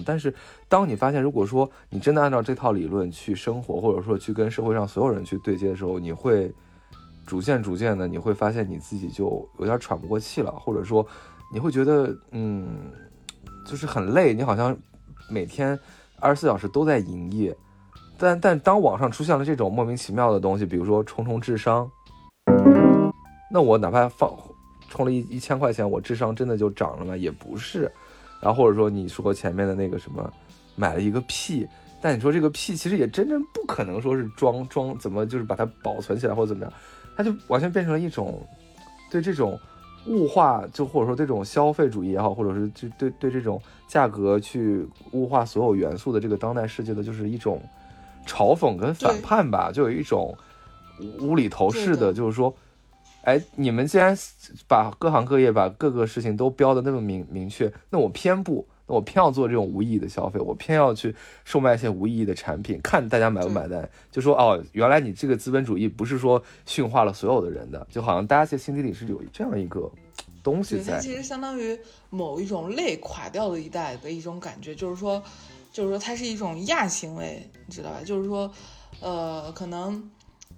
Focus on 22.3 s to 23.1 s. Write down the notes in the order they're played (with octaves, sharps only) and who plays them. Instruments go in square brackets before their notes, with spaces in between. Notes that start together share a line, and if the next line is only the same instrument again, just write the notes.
[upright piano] G2 [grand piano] B3
[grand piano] C#4
[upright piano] D#3 G3
[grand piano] C4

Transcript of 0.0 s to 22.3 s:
但是，当你发现，如果说你真的按照这套理论去生活，或者说去跟社会上所有人去对接的时候，你会逐渐逐渐的，你会发现你自己就有点喘不过气了，或者说你会觉得，嗯，就是很累，你好像每天二十四小时都在营业。但但当网上出现了这种莫名其妙的东西，比如说重重智商，